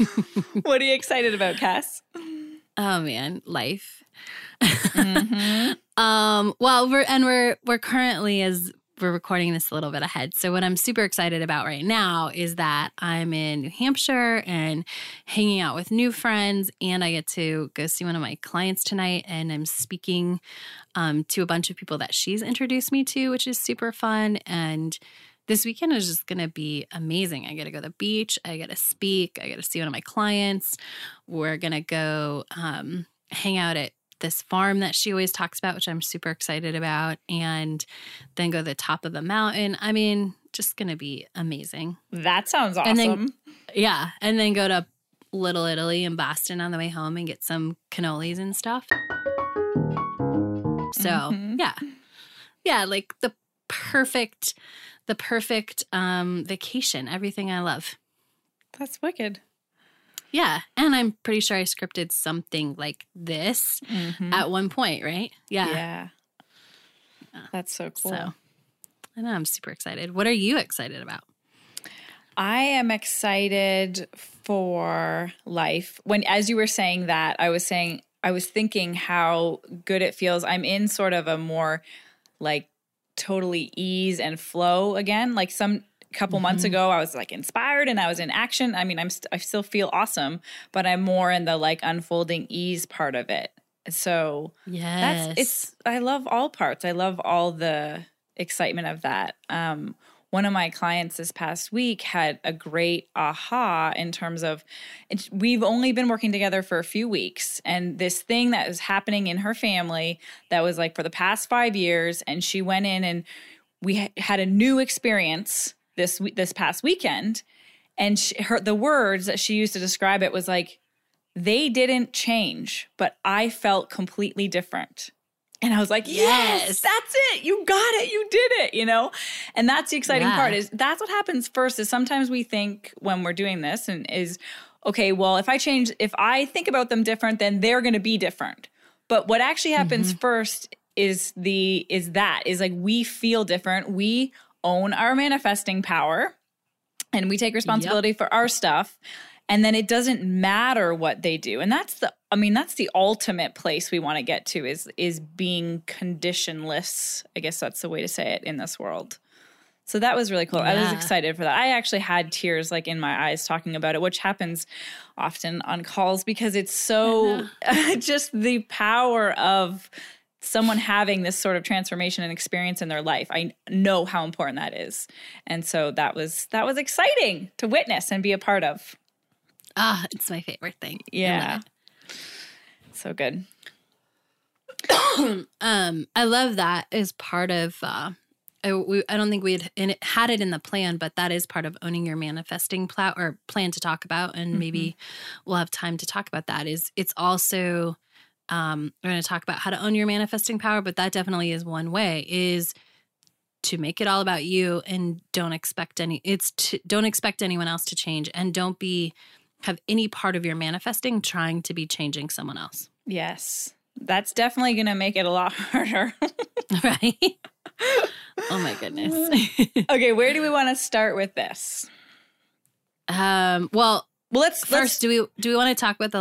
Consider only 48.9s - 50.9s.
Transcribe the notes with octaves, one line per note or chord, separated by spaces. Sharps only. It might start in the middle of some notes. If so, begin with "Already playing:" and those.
A#6
F#6
C#5
C#6
G#4
D#1
C#6
C#2
G#2
D#2
B5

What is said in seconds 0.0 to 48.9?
what are you excited about, Cass? Oh man, life. um, well, we're and we're we're currently as we're recording this a little bit ahead. So what I'm super excited about right now is that I'm in New Hampshire and hanging out with new friends, and I get to go see one of my clients tonight, and I'm speaking um, to a bunch of people that she's introduced me to, which is super fun and. This weekend is just going to be amazing. I get to go to the beach. I get to speak. I get to see one of my clients. We're going to go um, hang out at this farm that she always talks about, which I'm super excited about, and then go to the top of the mountain. I mean, just going to be amazing. That sounds awesome. And then- Yeah. And then go to Little Italy in Boston on the way home and get some cannolis and stuff.